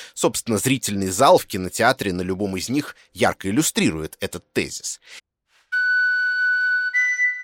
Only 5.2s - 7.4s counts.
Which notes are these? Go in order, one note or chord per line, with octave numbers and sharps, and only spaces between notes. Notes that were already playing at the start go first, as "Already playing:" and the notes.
F#6
B6